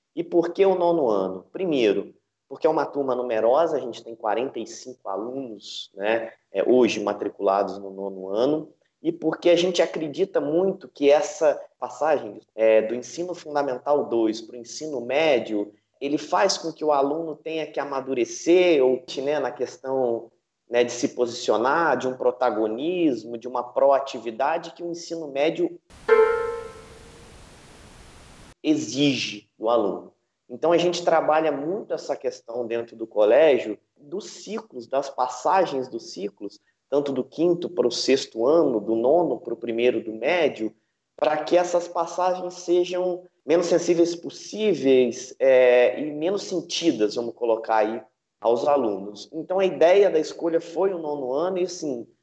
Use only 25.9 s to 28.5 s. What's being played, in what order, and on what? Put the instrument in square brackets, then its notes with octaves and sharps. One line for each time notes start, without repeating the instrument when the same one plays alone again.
[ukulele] A4 A#4 C5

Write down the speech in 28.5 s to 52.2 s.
exige do aluno. Então a gente trabalha muito essa questão dentro do colégio dos ciclos, das passagens dos ciclos, tanto do quinto para o sexto ano, do nono para o primeiro do médio, para que essas passagens sejam menos sensíveis possíveis é, e menos sentidas, vamos colocar aí, aos alunos. Então a ideia da escolha foi o nono ano e, assim,